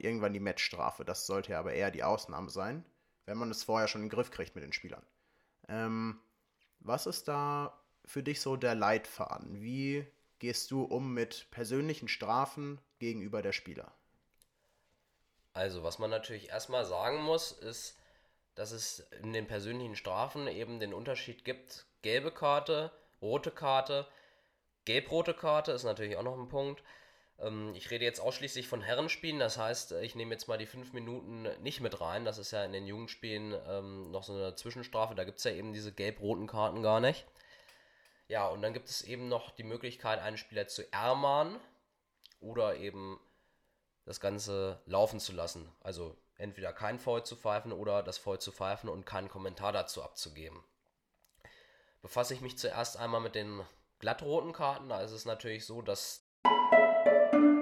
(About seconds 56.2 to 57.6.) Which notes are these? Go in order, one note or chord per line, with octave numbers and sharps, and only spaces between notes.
B5
E5
D5
D4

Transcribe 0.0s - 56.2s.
irgendwann die Matchstrafe. Das sollte ja aber eher die Ausnahme sein, wenn man es vorher schon in den Griff kriegt mit den Spielern. Ähm, was ist da für dich so der Leitfaden? Wie gehst du um mit persönlichen Strafen gegenüber der Spieler? Also, was man natürlich erstmal sagen muss, ist, dass es in den persönlichen Strafen eben den Unterschied gibt: gelbe Karte, rote Karte, gelb-rote Karte ist natürlich auch noch ein Punkt. Ähm, ich rede jetzt ausschließlich von Herrenspielen, das heißt, ich nehme jetzt mal die fünf Minuten nicht mit rein. Das ist ja in den Jugendspielen ähm, noch so eine Zwischenstrafe, da gibt es ja eben diese gelb-roten Karten gar nicht. Ja, und dann gibt es eben noch die Möglichkeit, einen Spieler zu ermahnen oder eben das Ganze laufen zu lassen. Also entweder kein Foul zu pfeifen oder das Foul zu pfeifen und keinen Kommentar dazu abzugeben. Befasse ich mich zuerst einmal mit den glattroten Karten, da ist es natürlich so, dass